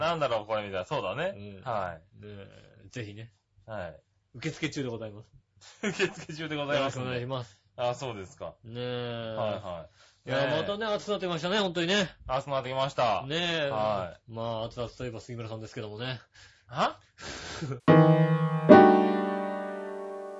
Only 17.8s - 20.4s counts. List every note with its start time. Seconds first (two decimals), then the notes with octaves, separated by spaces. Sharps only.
17.88 D#3 E3
18.69 G3 A3 D4 D#4 F#4 G4